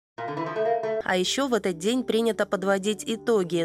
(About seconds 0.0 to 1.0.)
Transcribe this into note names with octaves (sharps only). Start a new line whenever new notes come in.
A#2
D3
E3
F3
A3
A#3
A3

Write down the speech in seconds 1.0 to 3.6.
А еще в этот день принято подводить итоги.